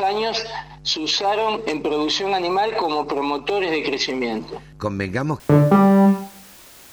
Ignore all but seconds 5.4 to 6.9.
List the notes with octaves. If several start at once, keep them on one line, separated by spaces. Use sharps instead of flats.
D3
G3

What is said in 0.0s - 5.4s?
años se usaron en producción animal como promotores de crecimiento. Convengamos